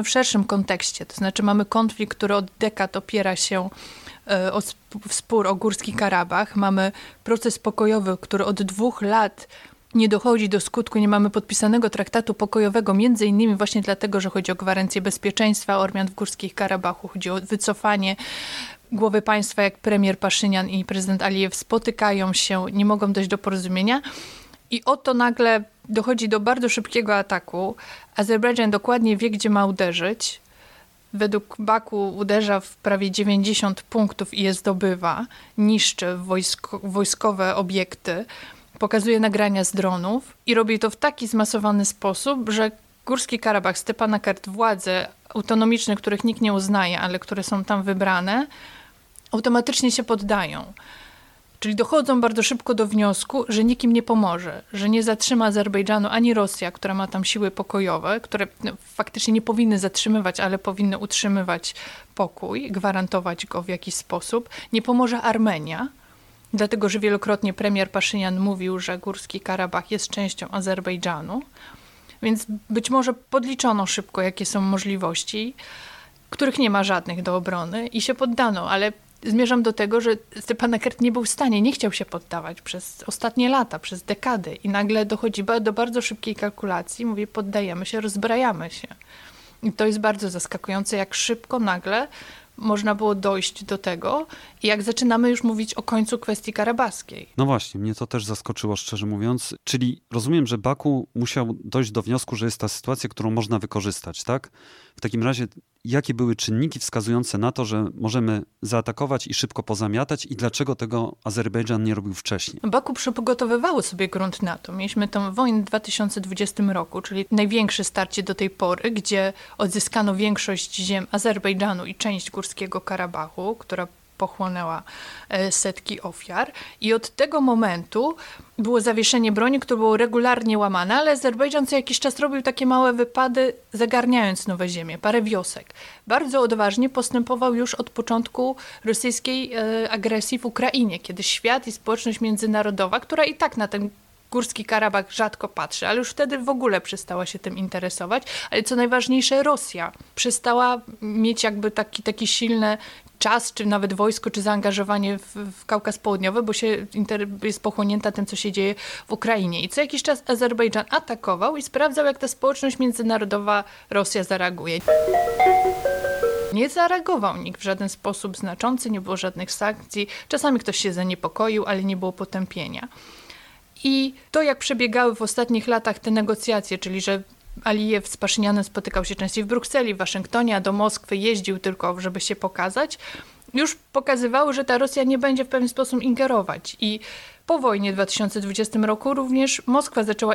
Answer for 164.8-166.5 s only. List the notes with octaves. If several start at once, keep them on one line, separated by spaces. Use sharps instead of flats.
A#4 D#5
F#4
F5
A#4
F#5
F#4
F#4
C#5
C#5
A#4